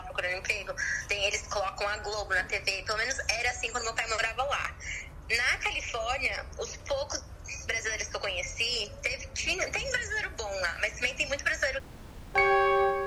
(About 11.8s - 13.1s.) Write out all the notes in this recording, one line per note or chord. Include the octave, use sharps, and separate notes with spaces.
G4 C#5 G5 C#7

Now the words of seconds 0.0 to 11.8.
procurando emprego. Tem, eles colocam a Globo na TV, pelo menos era assim quando meu pai morava lá. Na Califórnia, os poucos brasileiros que eu conheci, teve, tinha, tem brasileiro bom lá, mas também tem muito brasileiro